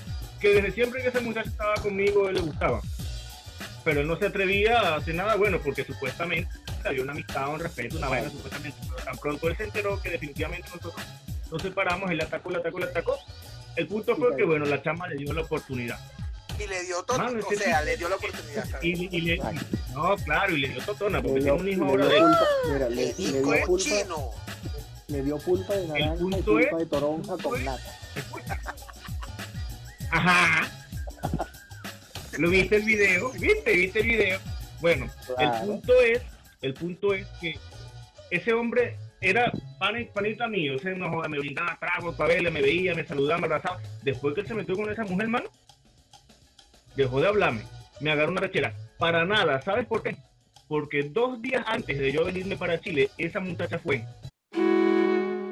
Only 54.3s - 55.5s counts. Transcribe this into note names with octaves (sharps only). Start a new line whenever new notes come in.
G#3 E4 F#4